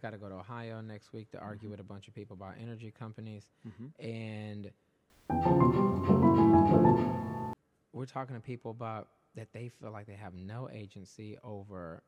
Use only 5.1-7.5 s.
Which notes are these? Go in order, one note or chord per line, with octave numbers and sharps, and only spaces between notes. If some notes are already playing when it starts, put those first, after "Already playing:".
E2 G5
C#3 F3 A5
B2 C6
G3
F#2
C#3 F#3 A3
A2 B5
E3 A3 G#5
G2 G#5
D3 F3 A3
B2 A5